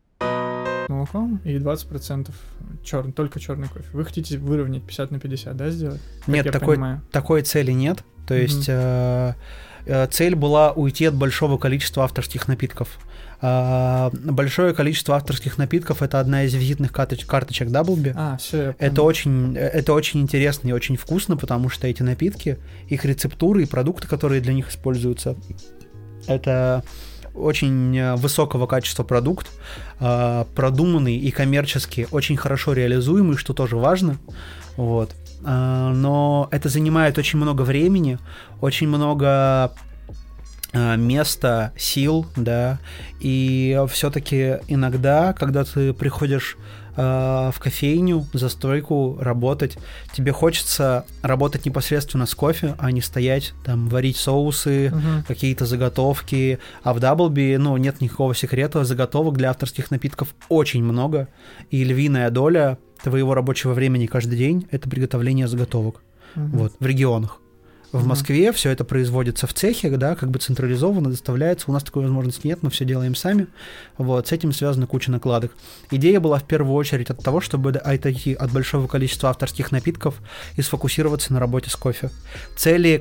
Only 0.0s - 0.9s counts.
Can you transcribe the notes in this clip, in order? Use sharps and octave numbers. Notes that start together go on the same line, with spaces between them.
B2 F#3 B4 D#5
C5